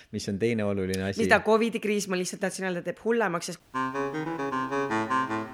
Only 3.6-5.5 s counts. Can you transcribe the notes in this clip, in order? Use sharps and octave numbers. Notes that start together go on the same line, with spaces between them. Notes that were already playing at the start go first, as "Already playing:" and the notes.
C3
C#3
D#3
E3
C#3
C3
C#3
A2
C3
A2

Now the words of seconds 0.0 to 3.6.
mis on teine oluline asi mida Covidi kriis, ma lihtsalt tahtsin öelda, teeb hullemaks, sest